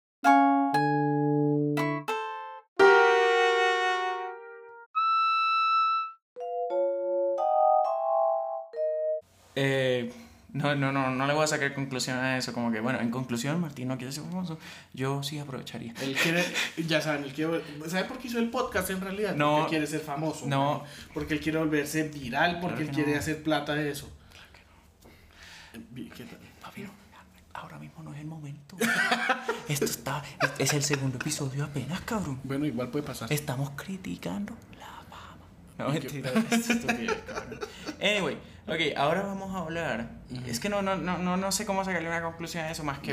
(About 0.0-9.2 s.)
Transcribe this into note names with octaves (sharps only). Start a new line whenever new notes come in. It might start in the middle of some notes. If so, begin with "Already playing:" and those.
C#4 F5 G#5 C#6
D3 G#5
E4 C#6
A4 C5
F#4 G4 A#4
E6
B4 F5
F4 C#5 A5
D#5 F#5 G5 A5 D#6
E5 G5 G#5 C6 C#6
A#4 D#5